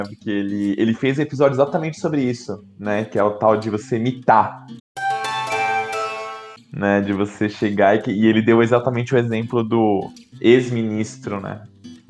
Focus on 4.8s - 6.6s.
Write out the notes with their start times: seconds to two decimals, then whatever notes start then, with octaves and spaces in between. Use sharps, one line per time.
4.97 G5
5.10 A3
5.24 A5
5.47 E5
5.52 A2 G5
5.92 A3 E5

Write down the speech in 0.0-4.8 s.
Porque ele, ele fez um episódio exatamente sobre isso, né? Que é o tal de você imitar,